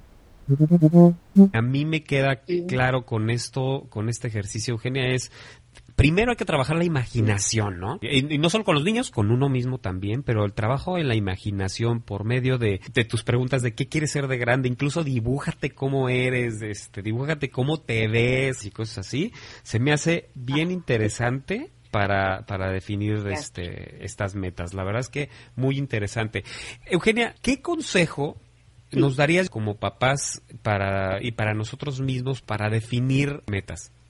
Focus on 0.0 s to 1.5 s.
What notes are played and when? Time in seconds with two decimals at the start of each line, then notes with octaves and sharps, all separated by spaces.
0.48 C#3
0.59 D#3
0.70 F3
0.81 D#3
0.92 F3
1.36 G3